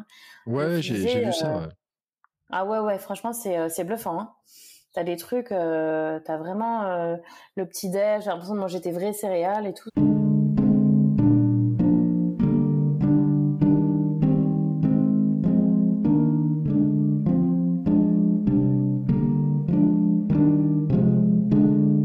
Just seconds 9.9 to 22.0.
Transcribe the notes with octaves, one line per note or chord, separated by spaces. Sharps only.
D3 G#3 D4
D3 G#3 C4
A#2 G3 D4
F3 A#3 D4
D3 G3 A#3
D3 G3 D4
D#3 G3 D4
D#3 G3 C4
D#3 G#3 C4
F3 G#3 C4
D#3 A#3 D4
D3 G#3 D4
F3 C4
F3 G#3 D4
C3 G3 D4
D3 G3 A#3
F3 G#3 D4
D#3 G3 A#3 D4
C3 F3 G#3
D3 G#3 D4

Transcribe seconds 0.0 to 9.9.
Hein. Ouais, j'ai vu ça. Euh, ah ouais ouais, franchement c'est euh, c'est bluffant. Hein. T'as des trucs, euh, t'as vraiment le petit déj. J'ai l'impression de manger tes vraies céréales et tout.